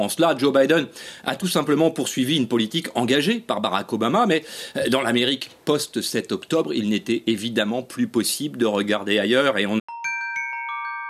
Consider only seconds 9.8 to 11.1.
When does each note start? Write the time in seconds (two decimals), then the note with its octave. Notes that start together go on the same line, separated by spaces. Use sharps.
9.89 A#5
10.04 G6 D7
10.21 G6
10.36 G6 C#7
10.53 A#5
10.69 D6
10.85 G6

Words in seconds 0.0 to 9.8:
En cela, Joe Biden a tout simplement poursuivi une politique engagée par Barack Obama, mais euh, dans l'Amérique post-7 octobre, il n'était évidemment plus possible de regarder ailleurs et on